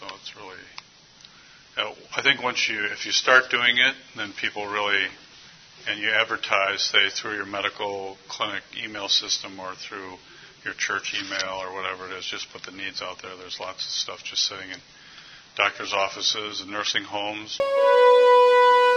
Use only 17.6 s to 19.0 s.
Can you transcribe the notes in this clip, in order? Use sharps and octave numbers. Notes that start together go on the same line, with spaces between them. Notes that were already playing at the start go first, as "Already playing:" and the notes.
Already playing: C#5
B4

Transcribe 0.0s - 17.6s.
So it's really I think once you, if you start doing it, then people really, and you advertise, say, through your medical clinic email system or through your church email or whatever it is, just put the needs out there. There's lots of stuff just sitting in doctors' offices and nursing homes.